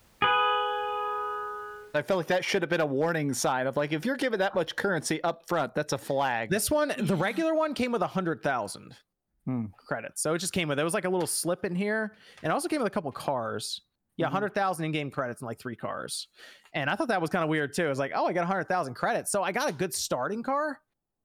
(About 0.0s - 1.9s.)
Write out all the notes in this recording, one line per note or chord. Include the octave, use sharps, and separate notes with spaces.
G#4 B4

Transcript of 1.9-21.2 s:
I felt like that should have been a warning sign of like, if you're giving that much currency up front, that's a flag. this one the regular one came with a hundred thousand Hmm. credits so it just came with it was like a little slip in here and it also came with a couple cars Yeah, Mhm. 100,000 in game credits and like three cars. And I thought that was kind of weird too. I was like, oh, I got 100,000 credits. So I got a good starting car,